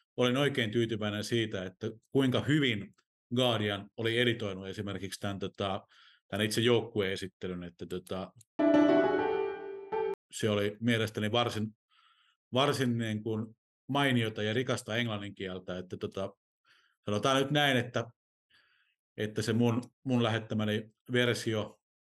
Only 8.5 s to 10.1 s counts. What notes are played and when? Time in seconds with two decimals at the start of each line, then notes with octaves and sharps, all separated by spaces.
8.59 D4 E4
8.74 D4 E4
8.88 E4 F#4
9.03 F#4 G#4
9.18 G4 A4
9.92 G4 A4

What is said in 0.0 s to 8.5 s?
olin oikein tyytyväinen siitä, että kuinka hyvin Guardian oli editoinut esimerkiksi tämän, tota, tämän itse joukkueesittelyn, että tota,